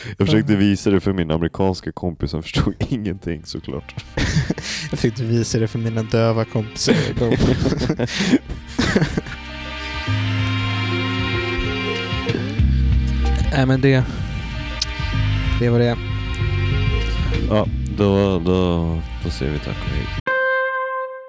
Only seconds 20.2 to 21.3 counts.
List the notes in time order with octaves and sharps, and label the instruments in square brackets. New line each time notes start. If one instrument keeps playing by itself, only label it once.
[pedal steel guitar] C5